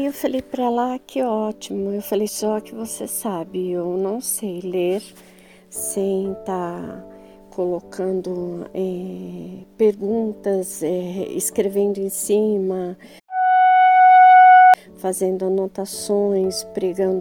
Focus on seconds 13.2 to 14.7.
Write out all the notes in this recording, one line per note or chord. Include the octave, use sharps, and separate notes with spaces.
F#5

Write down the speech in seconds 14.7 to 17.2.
fazendo anotações, pregando